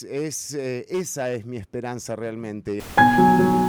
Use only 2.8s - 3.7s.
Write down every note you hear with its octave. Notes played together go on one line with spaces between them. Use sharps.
B2 G#5 G#6
F#3
F#3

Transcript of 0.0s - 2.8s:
es eh, esa es mi esperanza realmente,